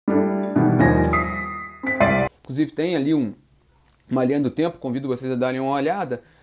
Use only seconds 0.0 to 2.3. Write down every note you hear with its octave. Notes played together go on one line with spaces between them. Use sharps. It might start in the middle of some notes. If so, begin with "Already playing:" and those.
G3 A3 D4 E4
B2 D#3 E3 G3 B3
D#2 F3 G3 D#4 G#5 A#6
D#6 B6 C7
C4 B6
C2 D5 C6 A6 C7 D#7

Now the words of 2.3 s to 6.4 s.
Inclusive tem ali um, uma linha do tempo, convido vocês a darem uma olhada,